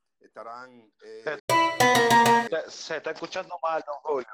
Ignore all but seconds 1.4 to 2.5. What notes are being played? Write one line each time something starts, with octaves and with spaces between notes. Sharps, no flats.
E4
B3
A#3
A#3
A#3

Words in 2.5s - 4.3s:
se, está, escuchando mal, don Julio.